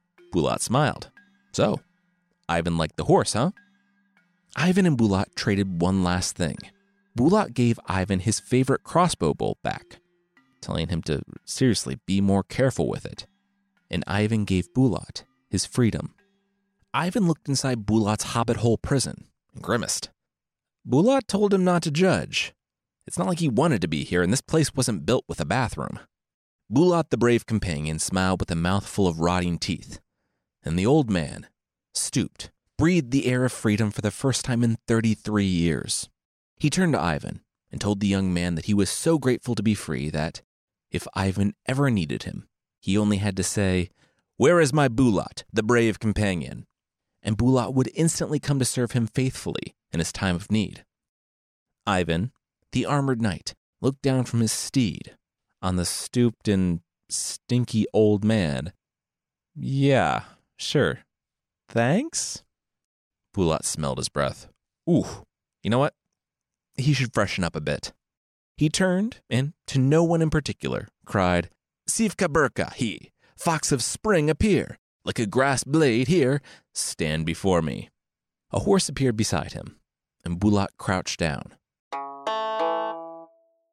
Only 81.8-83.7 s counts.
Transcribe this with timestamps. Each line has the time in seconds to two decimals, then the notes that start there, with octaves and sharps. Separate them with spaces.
81.92 C#3
82.27 A3
82.59 E3